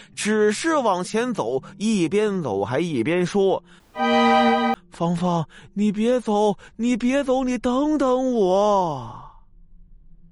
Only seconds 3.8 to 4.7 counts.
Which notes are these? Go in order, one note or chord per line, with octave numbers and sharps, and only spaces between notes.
A#3 D#5 G5 B5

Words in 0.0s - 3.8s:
只是往前走，一边走还一边说